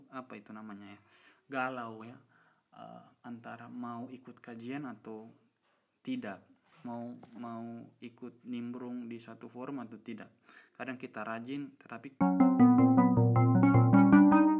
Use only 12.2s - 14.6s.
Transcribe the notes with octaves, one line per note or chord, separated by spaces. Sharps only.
F#3 C#4
F#3 C4
A#2 B3
A#2 C4
F#3 B3
A#2
A#2 C4
F#3
C#4
A#2 C4
G3 C#4
G3 D4
G3 D#4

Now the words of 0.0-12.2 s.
apa itu namanya ya galau ya antara mau ikut kajian atau tidak mau mau ikut nimbrung di satu forum atau tidak kadang kita rajin tetapi